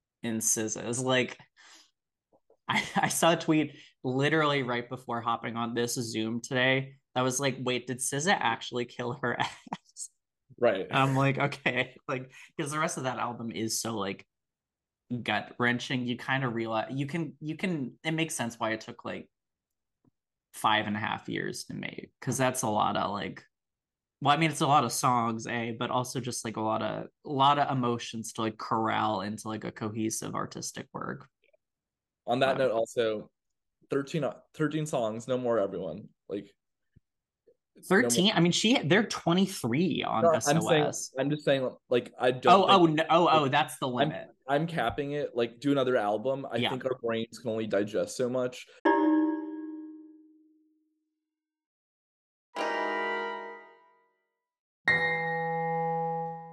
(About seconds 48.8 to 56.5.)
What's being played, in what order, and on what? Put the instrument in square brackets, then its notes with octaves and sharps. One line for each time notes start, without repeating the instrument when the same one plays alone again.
[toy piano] D#4 E4 G4 D5
[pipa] E3 G3 D#4 [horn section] G#3 F#4 A#4 [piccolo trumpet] B5
[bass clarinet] E3 [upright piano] A#6 C7